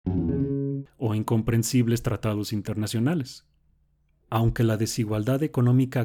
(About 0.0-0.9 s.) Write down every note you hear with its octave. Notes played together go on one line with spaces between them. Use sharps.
F#2
E2
C#3
C#3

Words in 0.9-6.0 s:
o incomprensibles tratados internacionales. Aunque la desigualdad económica